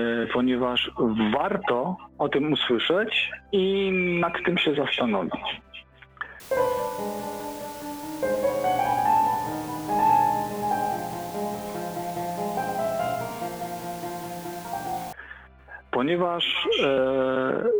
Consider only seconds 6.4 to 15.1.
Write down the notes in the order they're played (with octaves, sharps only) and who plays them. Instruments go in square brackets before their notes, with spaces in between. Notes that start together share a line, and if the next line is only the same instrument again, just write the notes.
[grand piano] C5
[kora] D4 [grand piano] B4
[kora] D4
G#3
D4
D4
D4
D4
D#3
[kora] G#3 [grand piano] C5
[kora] B3 [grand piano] C#5
[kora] D4 [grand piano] F#5
[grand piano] G5
[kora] B3 [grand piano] G#5
[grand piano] G#5
[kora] G#3 [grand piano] A5
[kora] B3
D#3
B3
[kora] G#3 [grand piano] G#5
[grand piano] A5
[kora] C4 [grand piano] G#5
[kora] G#3
G#3
[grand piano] G#5
[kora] C4 [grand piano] G5
[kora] F3
F3
G#3
C4
F3
F3
F3
G#3
[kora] C4 [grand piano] G5
[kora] C4 [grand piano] E5
[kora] C4 [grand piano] F5
[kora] A#3
F3
F3
F3
F3
F3
F3
A#3
[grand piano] G5
[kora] F3 [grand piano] F#5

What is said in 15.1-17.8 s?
ponieważ e,